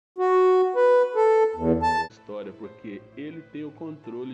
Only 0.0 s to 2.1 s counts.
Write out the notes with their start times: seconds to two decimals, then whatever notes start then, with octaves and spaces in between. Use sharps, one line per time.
0.18 F#4
0.76 B4
1.15 A4
1.55 E2
1.83 A5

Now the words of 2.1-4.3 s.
história, porque ele tem o controle